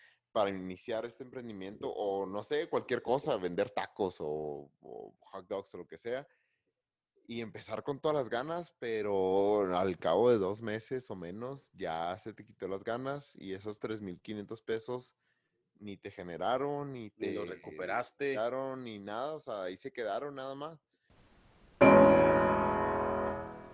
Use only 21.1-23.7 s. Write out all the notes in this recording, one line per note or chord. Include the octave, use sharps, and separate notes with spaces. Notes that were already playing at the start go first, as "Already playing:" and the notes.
E1 A1 B2 G#3 C#4 D7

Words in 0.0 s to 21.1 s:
para iniciar este emprendimiento o no sé, cualquier cosa, vender tacos o, o hot dogs o lo que sea y empezar con todas las ganas, pero al cabo de dos meses o menos ya se te quitó las ganas y esos 3.500 pesos ni te generaron, ni te... Ni recuperaste. Ni nada, o sea, ahí se quedaron nada más.